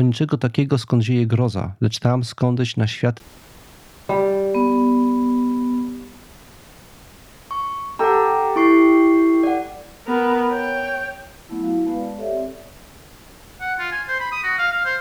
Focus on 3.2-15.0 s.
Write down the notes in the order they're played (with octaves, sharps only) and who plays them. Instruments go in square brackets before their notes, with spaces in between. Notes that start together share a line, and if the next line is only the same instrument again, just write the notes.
[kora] G3
[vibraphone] B3
[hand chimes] C#6
[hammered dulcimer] G4 A4 [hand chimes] F#5 A#5
[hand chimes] E4 C#6 C7
D5 F#5
[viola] B3 A#4
C#5 G5
[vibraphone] F#3 A3 B3 E4
E4 F#4 F5
G#3 B3 B4 F5 A5
D5
G4 A4 C#5 D5 E5
C4
[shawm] F#5
F4
G#5
C5
B5
D#6
F#4
F5
F5
C5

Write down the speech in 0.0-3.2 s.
niczego takiego, skąd zieje groza, lecz tam, skądś na świat